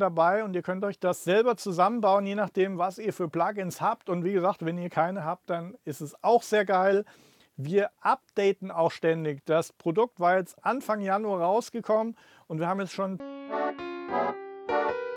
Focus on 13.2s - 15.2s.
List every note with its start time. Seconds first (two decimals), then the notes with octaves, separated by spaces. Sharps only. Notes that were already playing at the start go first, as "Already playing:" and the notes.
Already playing: C#4
13.48 A3 D4 F#4
13.79 F4
14.08 A#2 F#3 B3 E4 G4 G#4
14.69 A3 D4 F#4 A#4
14.89 B4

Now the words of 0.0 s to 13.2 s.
dabei und ihr könnt euch das selber zusammenbauen, je nachdem, was ihr für Plugins habt. Und wie gesagt, wenn ihr keine habt, dann ist es auch sehr geil. Wir updaten auch ständig. Das Produkt war jetzt Anfang Januar rausgekommen und wir haben jetzt schon